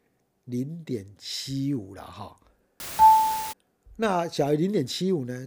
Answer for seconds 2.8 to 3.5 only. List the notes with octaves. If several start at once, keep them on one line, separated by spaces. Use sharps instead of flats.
A5